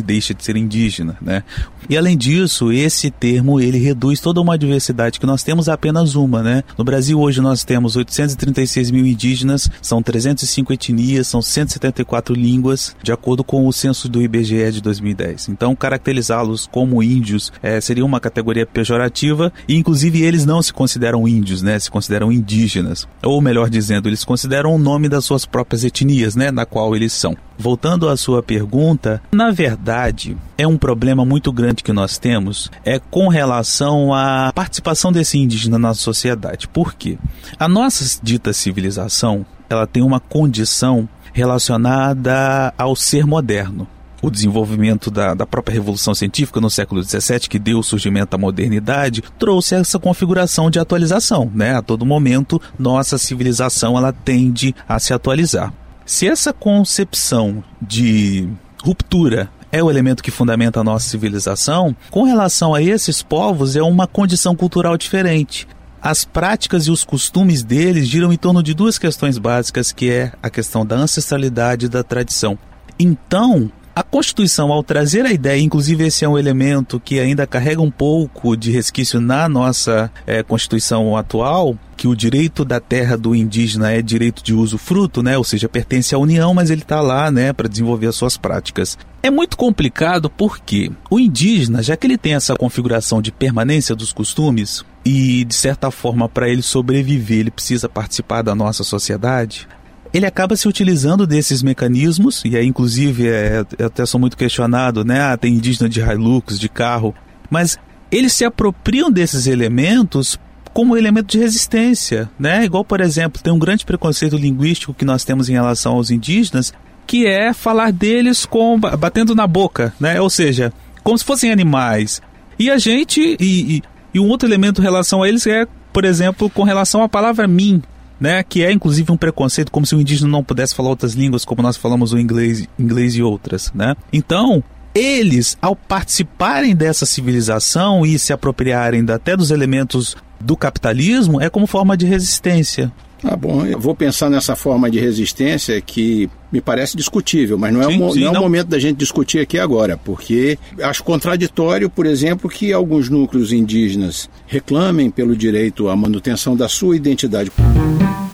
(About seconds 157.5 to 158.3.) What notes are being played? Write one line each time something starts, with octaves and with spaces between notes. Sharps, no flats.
C2 A#2
B2 D#3
G3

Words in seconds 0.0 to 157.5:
deixa de ser indígena, né? E além disso, esse termo ele reduz toda uma diversidade que nós temos apenas uma, né? No Brasil hoje nós temos 836 mil indígenas, são 305 etnias, são 174 línguas, de acordo com o censo do IBGE de 2010. Então, caracterizá-los como índios é, seria uma categoria pejorativa e, inclusive, eles não se consideram índios, né? Se consideram indígenas, ou melhor dizendo, eles consideram o nome das suas próprias etnias, né? Na qual eles são. Voltando à sua pergunta, na verdade, é um problema muito grande que nós temos é com relação à participação desse indígena na sociedade. Por quê? A nossa dita civilização, ela tem uma condição relacionada ao ser moderno o desenvolvimento da, da, própria revolução científica no século XVII, que deu o surgimento da modernidade, trouxe essa configuração de atualização. Né? A todo momento, nossa civilização ela tende a se atualizar. Se essa concepção de ruptura é o elemento que fundamenta a nossa civilização, com relação a esses povos é uma condição cultural diferente. As práticas e os costumes deles giram em torno de duas questões básicas, que é a questão da ancestralidade e da tradição. Então, a Constituição, ao trazer a ideia, inclusive esse é um elemento que ainda carrega um pouco de resquício na nossa é, Constituição atual, que o direito da terra do indígena é direito de uso fruto, né? Ou seja, pertence à União, mas ele está lá, né, para desenvolver as suas práticas. É muito complicado porque o indígena, já que ele tem essa configuração de permanência dos costumes e de certa forma para ele sobreviver, ele precisa participar da nossa sociedade, ele acaba se utilizando desses mecanismos, e aí inclusive é, eu até sou muito questionado, né? Ah, tem indígena de Hilux, de carro, mas eles se apropriam desses elementos como elemento de resistência, né? Igual, por exemplo, tem um grande preconceito linguístico que nós temos em relação aos indígenas, que é falar deles com batendo na boca, né? Ou seja, como se fossem animais. E a gente e, e, e um outro elemento em relação a eles é, por exemplo, com relação à palavra mim, né, que é inclusive um preconceito, como se o indígena não pudesse falar outras línguas, como nós falamos o inglês, inglês e outras, né? Então, eles, ao participarem dessa civilização e se apropriarem até dos elementos do capitalismo é como forma de resistência. Ah, bom, eu vou pensar nessa forma de resistência que me parece discutível, mas não é, sim, o, sim, não é o momento da gente discutir aqui agora, porque acho contraditório, por exemplo, que alguns núcleos indígenas reclamem pelo direito à manutenção da sua identidade